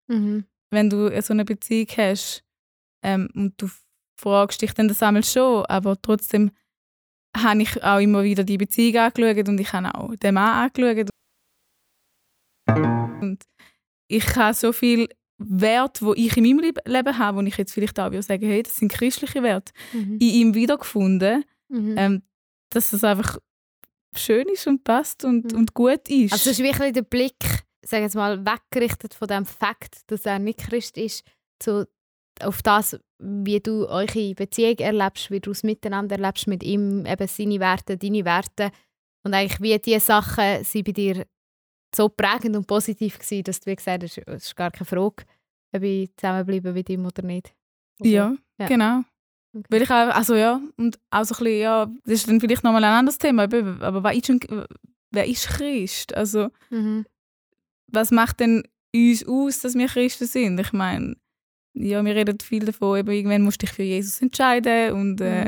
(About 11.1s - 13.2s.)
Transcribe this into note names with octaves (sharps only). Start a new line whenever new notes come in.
A2
D#3
A#2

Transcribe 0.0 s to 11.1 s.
Mhm. Wenn du so eine Beziehung hast ähm, und du fragst dich dann das einmal schon, aber trotzdem habe ich auch immer wieder die Beziehung angeschaut und ich habe auch den Mann angeschaut